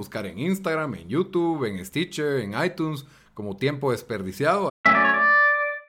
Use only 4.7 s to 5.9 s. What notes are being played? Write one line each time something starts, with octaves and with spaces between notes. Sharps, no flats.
F#3 A3 C#4 E5
D5
C#5
D5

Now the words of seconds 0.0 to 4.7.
buscar en Instagram, en YouTube, en Stitcher, en iTunes como Tiempo Desperdiciado.